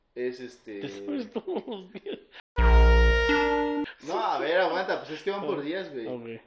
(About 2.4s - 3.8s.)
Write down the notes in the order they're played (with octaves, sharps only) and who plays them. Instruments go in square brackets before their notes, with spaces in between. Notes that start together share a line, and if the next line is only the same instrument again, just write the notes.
[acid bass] A#1 [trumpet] A#4
[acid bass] D4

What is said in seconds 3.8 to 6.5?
No, a ver, aguanta, pues es que van por días, güey.